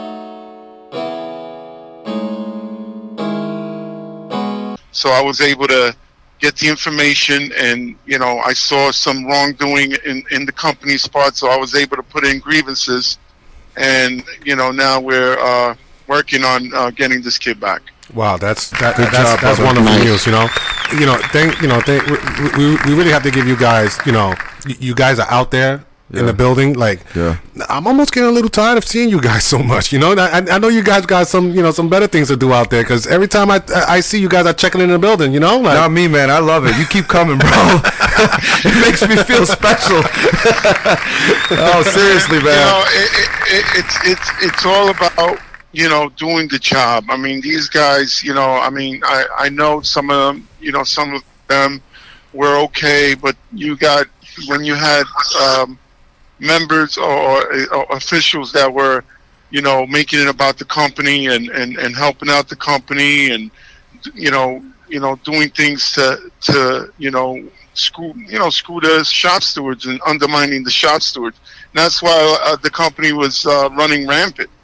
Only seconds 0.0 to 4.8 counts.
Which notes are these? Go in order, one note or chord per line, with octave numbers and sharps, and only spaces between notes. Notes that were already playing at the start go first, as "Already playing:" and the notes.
Already playing: F#3 A3 D#4
C#3 E3 B3 E4
A2 G#3 D#4
D#3 G#3 C#4 E4
B2 G#3 C#4 F#4 B4